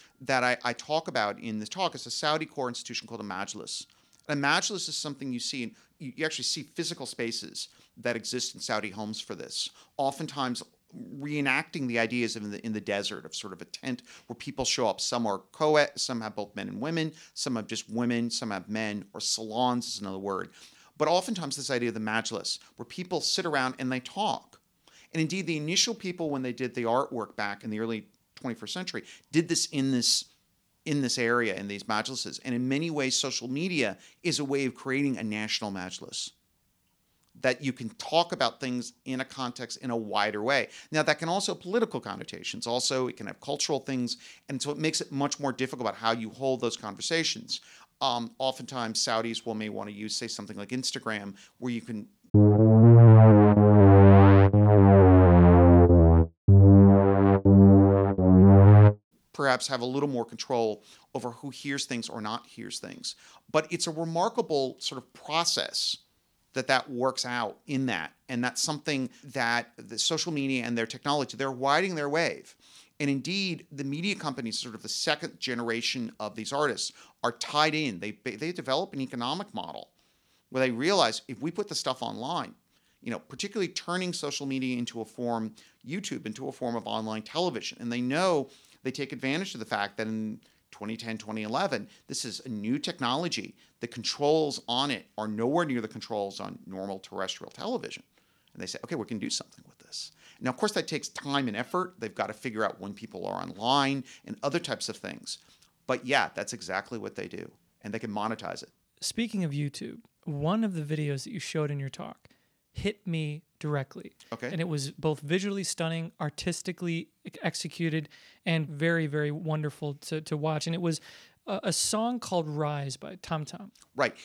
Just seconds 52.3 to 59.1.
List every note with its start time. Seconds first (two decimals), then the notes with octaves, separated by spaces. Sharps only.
52.34 G#2
52.58 A2
52.83 A#2
53.07 A2
53.32 G#2
53.56 G#2
53.80 G2
54.53 G#2
54.78 G2
55.02 F#2
55.26 F2
55.89 F2
55.99 E2
56.48 G2
57.45 G2
58.18 F#2
58.42 G2
58.67 G#2